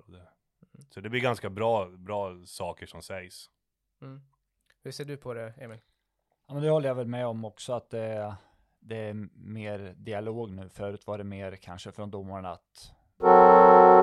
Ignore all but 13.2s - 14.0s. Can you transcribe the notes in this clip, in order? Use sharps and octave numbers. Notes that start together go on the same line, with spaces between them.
F#3 C4 F#4 A4 A#4